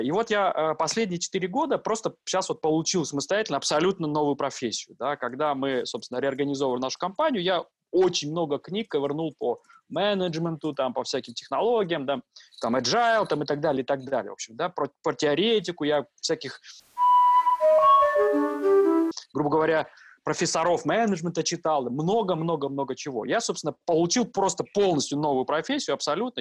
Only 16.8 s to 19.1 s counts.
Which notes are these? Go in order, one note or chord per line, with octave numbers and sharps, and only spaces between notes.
B5
D#5
C#6
D5
G#4
D4
G4
E4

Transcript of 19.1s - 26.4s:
грубо говоря, профессоров менеджмента читал, много-много-много чего. Я, собственно, получил просто полностью новую профессию, абсолютно.